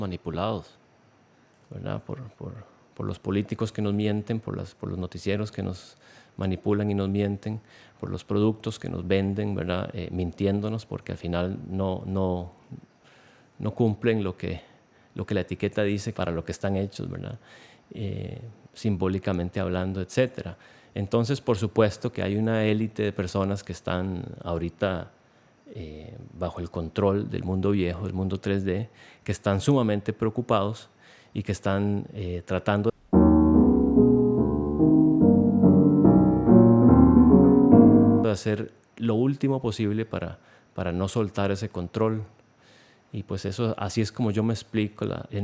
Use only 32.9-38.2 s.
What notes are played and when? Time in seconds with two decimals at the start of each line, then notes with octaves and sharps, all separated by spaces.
33.13 D#2 D#3 F#3
33.54 C#2 B3
33.96 B2 G#3
34.38 D2
34.79 C3 D#3
35.21 G1 A#3
35.63 F#2 D3 G3
36.04 B1
36.46 A#2 F#3
36.82 B3
36.88 D#2 C4
37.16 B3
37.30 C#3 F#3
37.44 B3
37.72 G#1 A#3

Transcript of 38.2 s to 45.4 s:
de hacer lo último posible para, para no soltar ese control Y pues eso, así es como yo me explico el